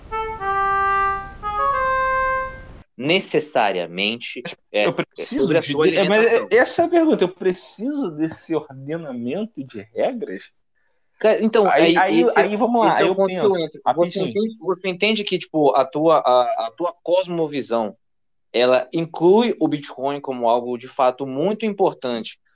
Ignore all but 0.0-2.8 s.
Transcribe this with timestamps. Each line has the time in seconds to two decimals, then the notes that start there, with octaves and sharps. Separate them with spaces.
0.12 A4
0.41 G4
1.44 G#4
1.59 C#5
1.74 C5